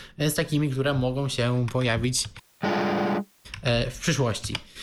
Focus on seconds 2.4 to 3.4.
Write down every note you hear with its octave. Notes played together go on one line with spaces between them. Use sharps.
G3 G#3 D4 F4 A4